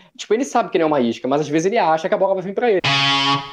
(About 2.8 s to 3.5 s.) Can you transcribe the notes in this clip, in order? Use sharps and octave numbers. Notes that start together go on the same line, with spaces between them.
C#3